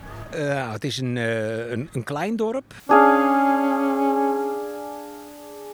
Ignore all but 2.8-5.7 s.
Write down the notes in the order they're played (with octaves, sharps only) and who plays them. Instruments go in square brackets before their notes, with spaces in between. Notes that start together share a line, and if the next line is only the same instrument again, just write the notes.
[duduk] C#4 [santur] D4 G#4 F5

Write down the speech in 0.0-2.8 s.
Eh, het is een, eh, een, een klein dorp.